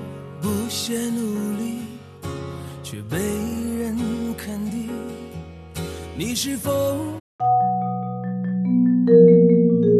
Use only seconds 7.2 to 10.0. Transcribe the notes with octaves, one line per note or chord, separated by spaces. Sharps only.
B2 F#5
F#3
B2
B2
F#3
F#3
B3
F#3
F3 A#4
A#3
A#3
A#2
G#4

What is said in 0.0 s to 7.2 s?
不懈努力，却被人看低？你是否